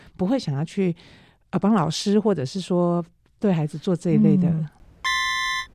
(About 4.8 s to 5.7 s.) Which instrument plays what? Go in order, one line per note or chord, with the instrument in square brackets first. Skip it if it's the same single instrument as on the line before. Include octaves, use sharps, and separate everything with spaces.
[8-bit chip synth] C6 A6 B6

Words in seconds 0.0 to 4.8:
不会想要去呃帮老师，或者是说。对孩子做这一类的